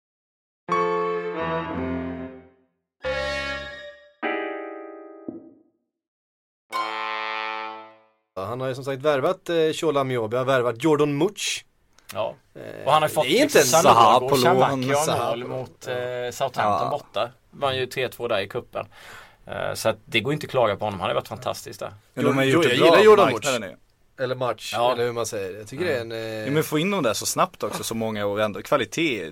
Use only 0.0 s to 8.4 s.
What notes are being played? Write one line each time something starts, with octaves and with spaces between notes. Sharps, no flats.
F3 A4 C#6
E2 E3
F2 C3
C#2 C#4 C5 D5 G#6 A#6
D#4 E4 G4 G#4 D5 F#5
A2 F#5 C6 F6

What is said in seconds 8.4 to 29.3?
Han har ju som sagt värvat eh, Shola Miobi, har värvat Jordan Much. Ja. Eh, Och han har fått det är inte liksom Zaha på lån, Zaha mål mot eh, Southampton Ja. borta. Vann ju 3-2 där i kuppen. Eh, så att det går inte att klaga på honom. Han har varit fantastisk där. Men de har Jo, gjort jag gillar Jordan nu. Eller match, Ja. eller hur man säger. Jag tycker det är en... Eh, Ja, men få in dem där så snabbt också, så många och ändå kvalitet,